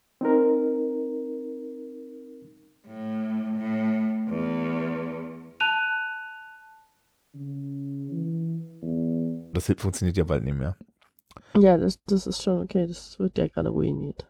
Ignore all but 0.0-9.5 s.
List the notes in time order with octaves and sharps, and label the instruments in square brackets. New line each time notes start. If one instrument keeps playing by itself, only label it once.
[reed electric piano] C4 D#4 A#4
[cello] A2
A2
E2
[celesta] A5 F#6 D#7 F7
[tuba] C#3
E3
E2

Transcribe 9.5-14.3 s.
Das funktioniert ja bald nicht mehr. Ja, das, das ist schon okay. Das wird ja gerade ruiniert.